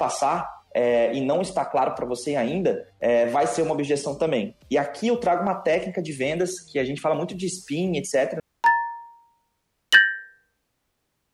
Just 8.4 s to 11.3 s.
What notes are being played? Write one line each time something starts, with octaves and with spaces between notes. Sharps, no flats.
A#5 A6
G6 A6 A#6 F#7